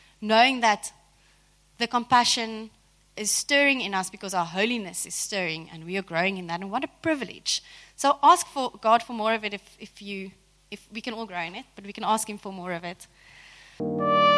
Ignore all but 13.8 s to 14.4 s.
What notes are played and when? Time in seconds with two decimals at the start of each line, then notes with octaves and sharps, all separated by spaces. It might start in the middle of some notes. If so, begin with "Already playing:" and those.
Already playing: G2 D#3 A#3
14.01 D5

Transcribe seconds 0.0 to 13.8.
knowing that the compassion is stirring in us because our holiness is stirring and we are growing in that. And what a privilege. So ask for God for more of it if, if you if we can all grow in it, but we can ask him for more of it.